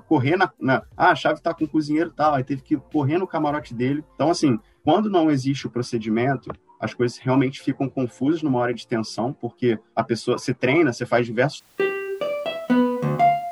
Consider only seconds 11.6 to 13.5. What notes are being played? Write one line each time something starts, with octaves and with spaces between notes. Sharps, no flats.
G4
D5
E5
B3
D2
F5